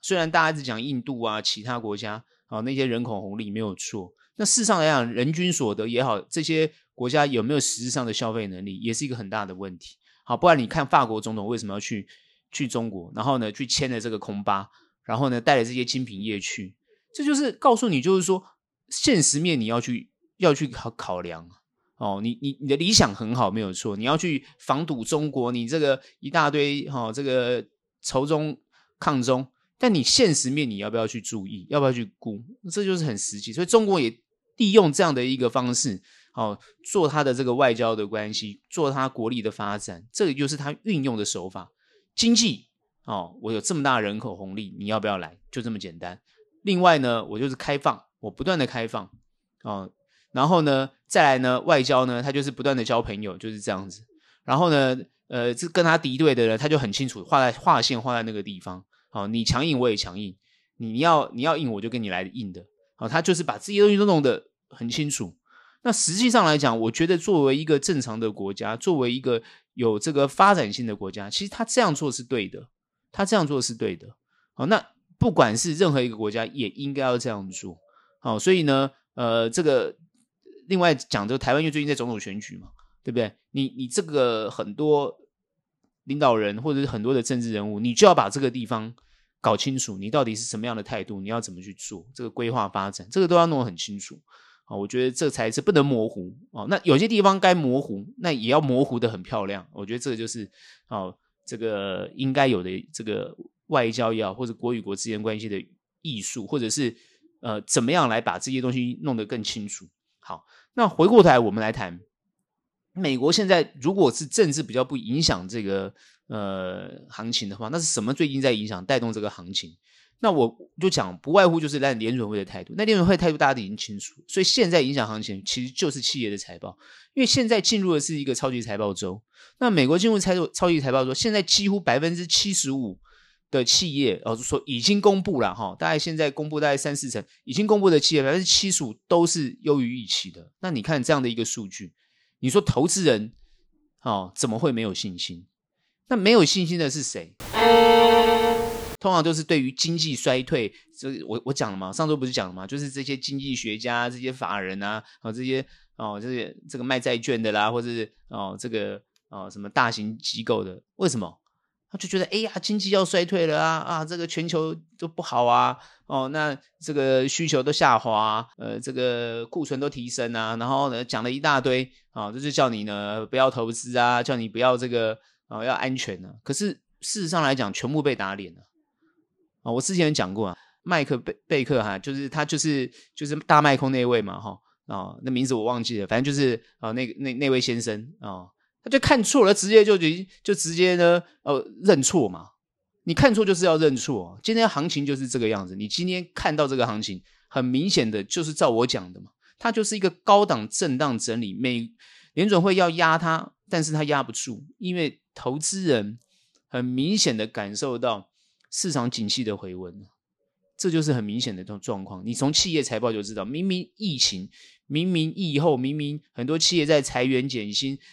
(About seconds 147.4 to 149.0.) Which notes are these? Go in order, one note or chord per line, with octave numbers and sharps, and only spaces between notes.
A3 A#3